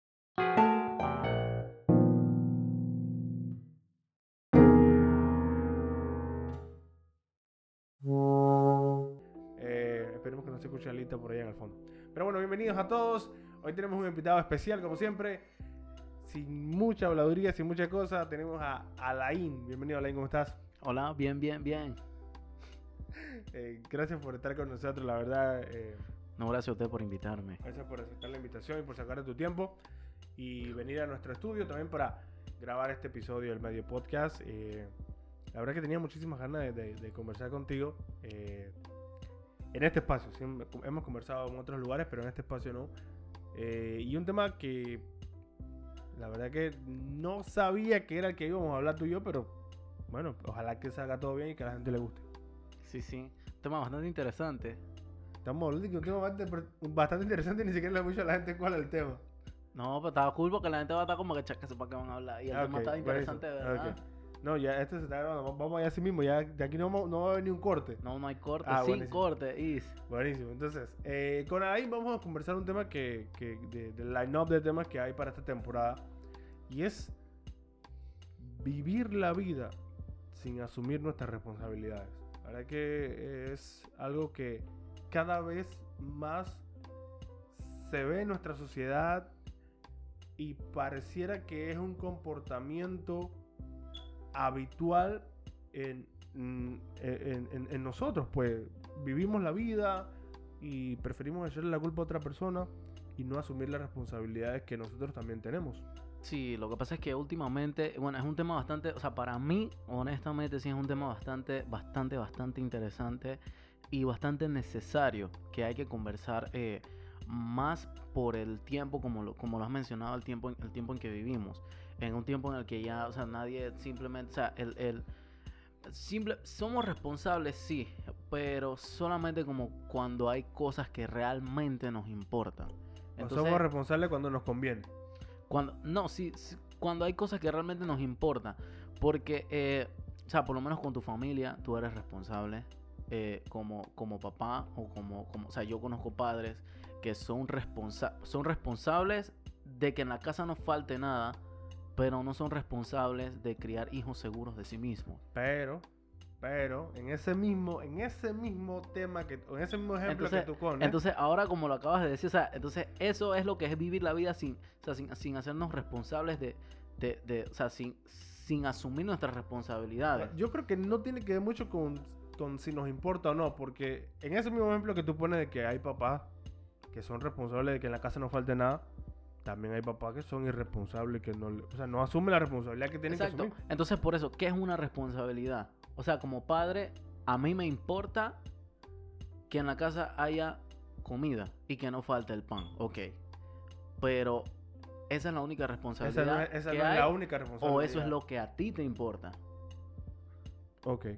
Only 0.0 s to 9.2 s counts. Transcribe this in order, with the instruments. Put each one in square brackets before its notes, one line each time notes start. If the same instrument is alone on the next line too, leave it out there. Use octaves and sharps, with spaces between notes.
[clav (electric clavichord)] F3 G#4 B4 [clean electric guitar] F#4
[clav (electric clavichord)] G#3 A#4 E5 [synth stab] A3 [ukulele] A5
[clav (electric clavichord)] E2 C3 [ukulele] G5
[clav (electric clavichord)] A#1 F#5
[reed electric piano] G2 A#2 D#3 F3 B3
[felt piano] E2 C3 D#3 G#4 A#4
[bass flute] C#3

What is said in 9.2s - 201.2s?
Eh, esperemos que no se escuche Alita por allá en el fondo. Pero bueno, bienvenidos a todos. Hoy tenemos un invitado especial, como siempre. Sin mucha habladuría, sin mucha cosa, tenemos a Alain. Bienvenido, Alain, ¿cómo estás? Hola, bien, bien, bien. Eh, gracias por estar con nosotros, la verdad. eh, No, gracias a usted por invitarme. gracias por aceptar la invitación y por sacar de tu tiempo y venir a nuestro estudio también para grabar este episodio del Medio Podcast. Eh, la verdad que tenía muchísimas ganas de, de- de conversar contigo eh, en este espacio. Siempre- hemos conversado en otros lugares, pero en este espacio no. Eh, y un tema que la verdad que no sabía que era el que íbamos a hablar tú y yo, pero bueno, ojalá que salga todo bien y que a la gente le guste. Sí, sí. Tema bastante interesante. Estamos hablando de que un tema bastante, bastante interesante y ni siquiera le mucho a la gente cuál es el tema. No, pero estaba cool porque la gente va a estar como que chaca, para qué van a hablar. Y el Ah, tema estaba interesante. ¿verdad? No, ya este se está grabando. Vamos allá así mismo. Ya de aquí no, no va a haber ni un corte. No, no hay corte, Ah, sin buenísimo. corte, is. Buenísimo. Entonces, eh, con ahí vamos a conversar un tema que, que de- del line-up de temas que hay para esta temporada. Y es vivir la vida sin asumir nuestras responsabilidades. La verdad que es algo que cada vez más se ve en nuestra sociedad y pareciera que es un comportamiento habitual en, mm, en- en nosotros. Pues vivimos la vida y preferimos echarle la culpa a otra persona y no asumir las responsabilidades que nosotros también tenemos. Sí, lo que pasa es que últimamente, bueno, es un tema bastante, o sea, para mí, honestamente, sí es un tema bastante, bastante, bastante interesante y bastante necesario que hay que conversar eh, más por el tiempo, como lo, como lo has mencionado, el tiempo, el tiempo en que vivimos. En un tiempo en el que ya, o sea, nadie simplemente, o sea, el, el simple, somos responsables, sí, pero solamente como cuando hay cosas que realmente nos importan. Somos responsables cuando nos conviene. Cuando, no, sí, sí, cuando hay cosas que realmente nos importan. Porque, eh, o sea, por lo menos con tu familia, tú eres responsable. eh, como, como papá o como, como, o sea, yo conozco padres que son, responsa son responsables de que en la casa no falte nada, pero no son responsables de criar hijos seguros de sí mismos. Pero, pero, en ese mismo, en ese mismo tema que, en ese mismo ejemplo Entonces, que tú pones, entonces, ahora como lo acabas de decir, o sea, entonces eso es lo que es vivir la vida sin, o sea, sin, sin hacernos responsables de, de, de- o sea, sin, sin asumir nuestras responsabilidades. yo creo que no tiene que ver mucho con, con si nos importa o no, porque en ese mismo ejemplo que tú pones de que hay papás que son responsables de que en la casa no falte nada, también hay papás que son irresponsables, que no, o sea, no asumen la responsabilidad que tienen Exacto. que asumir. Entonces, por eso, ¿qué es una responsabilidad? O sea, como padre, a mí me importa que en la casa haya comida y que no falte el pan. Ok. Pero esa es la única Esa responsabilidad. no es, esa que no es hay, la única responsabilidad. o eso es lo que a ti te importa. Ok.